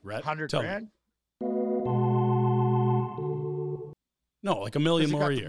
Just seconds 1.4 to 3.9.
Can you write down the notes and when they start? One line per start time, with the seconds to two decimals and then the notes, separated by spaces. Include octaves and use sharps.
1.41 A3 B3 F#4 B4 D#5 F5
1.86 B2 G#3 F#4 F#5 A5 C6
3.18 D3 F#4 A4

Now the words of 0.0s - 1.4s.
Right, hundred grand. Me.